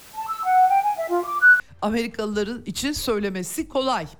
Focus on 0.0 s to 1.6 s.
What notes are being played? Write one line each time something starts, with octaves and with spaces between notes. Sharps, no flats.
A5
E6
F#5
G5
G#5
E5
F4
D6
F#6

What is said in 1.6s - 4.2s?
Amerikalıların için söylemesi kolay.